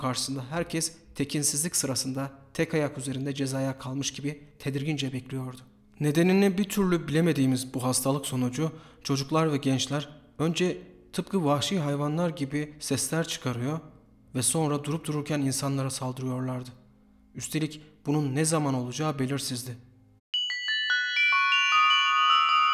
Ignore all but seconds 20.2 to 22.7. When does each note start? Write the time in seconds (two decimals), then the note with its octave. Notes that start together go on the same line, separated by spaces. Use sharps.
20.34 F#7
20.50 B6
20.68 A6
20.90 F#6
21.16 D7
21.32 C#6
21.52 F7
21.72 D#6
21.90 F#7
22.30 E6
22.49 D#6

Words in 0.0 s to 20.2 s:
karşısında herkes tekinsizlik sırasında tek ayak üzerinde cezaya kalmış gibi tedirgince bekliyordu. Nedenini bir türlü bilemediğimiz bu hastalık sonucu çocuklar ve gençler önce tıpkı vahşi hayvanlar gibi sesler çıkarıyor ve sonra durup dururken insanlara saldırıyorlardı. Üstelik bunun ne zaman olacağı belirsizdi.